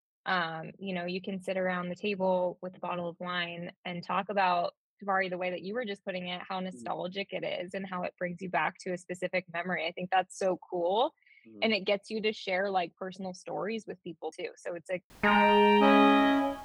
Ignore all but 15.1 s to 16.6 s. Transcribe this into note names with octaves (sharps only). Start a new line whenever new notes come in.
G#3 G5 A5 A#5
C#4 E4 D#5